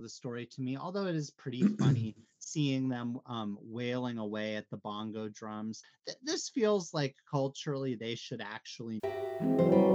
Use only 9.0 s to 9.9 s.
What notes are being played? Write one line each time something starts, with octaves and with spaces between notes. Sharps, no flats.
F#4 G4 E5
E3 G#3 C4
E3 F#3 C5
G3